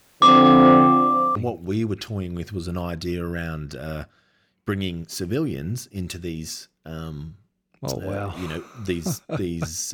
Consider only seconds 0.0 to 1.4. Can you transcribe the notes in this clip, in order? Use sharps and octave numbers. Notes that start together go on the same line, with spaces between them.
D3 F3 C4 D6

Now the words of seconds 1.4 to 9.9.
what we were toying with was an idea around uh, bringing civilians into these. Um, Oh uh, you know these these